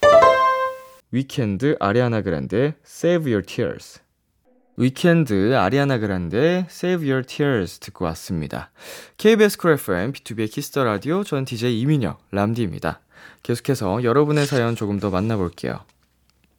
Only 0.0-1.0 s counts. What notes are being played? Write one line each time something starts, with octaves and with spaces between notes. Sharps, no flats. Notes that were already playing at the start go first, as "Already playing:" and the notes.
D5
E5
C5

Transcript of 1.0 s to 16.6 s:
위켄드 아리아나 그란데 Save Your Tears. 위켄드 아리아나 그란데 Save Your Tears 듣고 왔습니다. KBS Cool FM 비투비의 Kiss the Radio 전 DJ 이민혁 람디입니다. 계속해서 여러분의 사연 조금 더 만나볼게요.